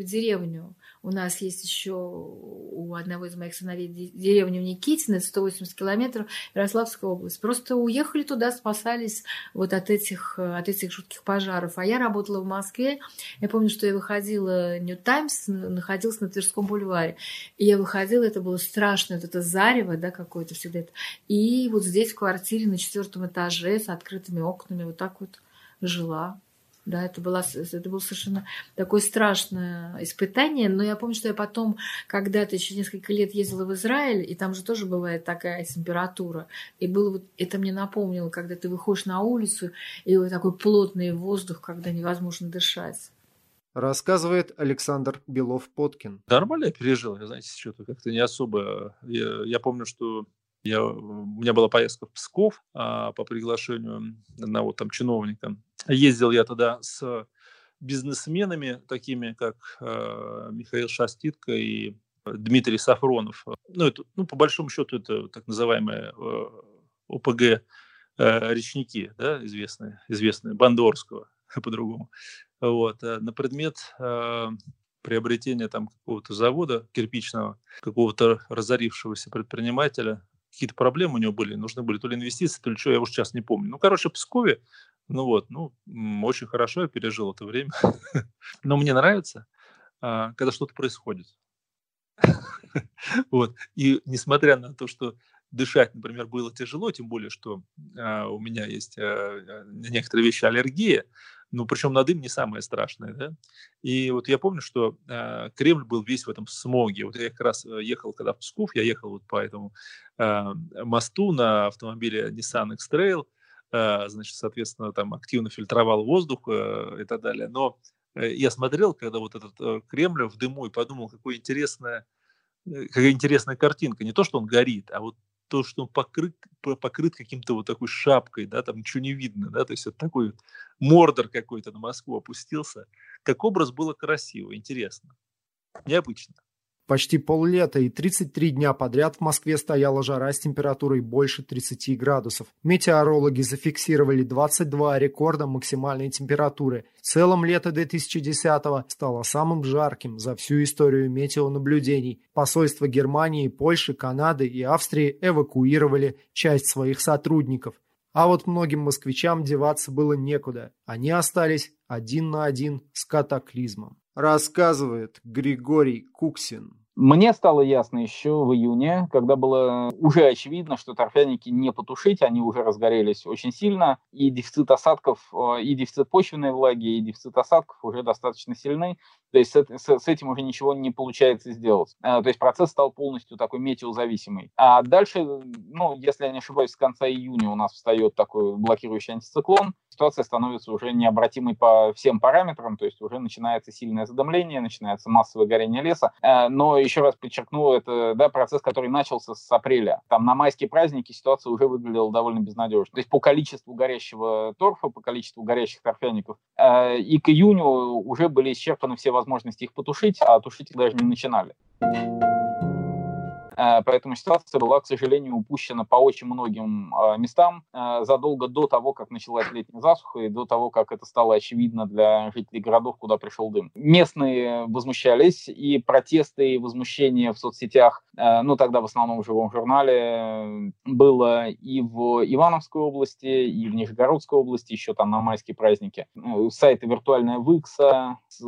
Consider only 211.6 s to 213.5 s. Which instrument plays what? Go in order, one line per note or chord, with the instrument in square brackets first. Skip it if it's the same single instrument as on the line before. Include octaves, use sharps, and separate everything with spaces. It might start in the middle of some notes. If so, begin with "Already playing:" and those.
[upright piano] A#2 F#3 A#3 [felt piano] F5
[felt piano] F5
[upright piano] F2 C#3 F#3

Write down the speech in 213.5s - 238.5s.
Э, поэтому ситуация была, к сожалению, упущена по очень многим местам задолго до того, как началась летняя засуха и до того, как это стало очевидно для жителей городов, куда пришел дым. Местные возмущались, и протесты и возмущения в соцсетях, ну, тогда в основном в живом журнале, было и в Ивановской области, и в Нижегородской области, еще там на майские праздники. Ну, сайты «Виртуальная Выкса»,